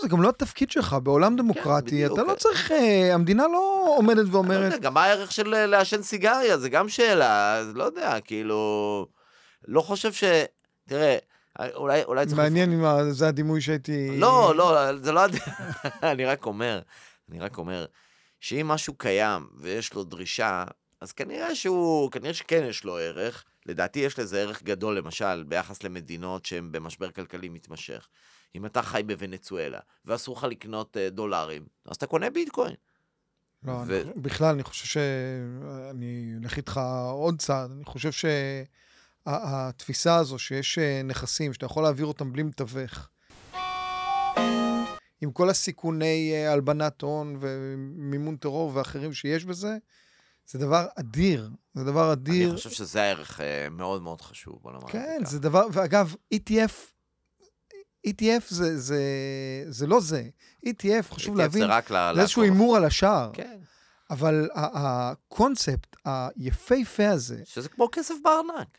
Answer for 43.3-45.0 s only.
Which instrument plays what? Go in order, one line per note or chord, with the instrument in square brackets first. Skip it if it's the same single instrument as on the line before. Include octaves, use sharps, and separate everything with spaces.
[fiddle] F#4 D6
[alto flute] G5
[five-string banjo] F3 G#3 G#4 [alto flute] A#3 [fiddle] D#5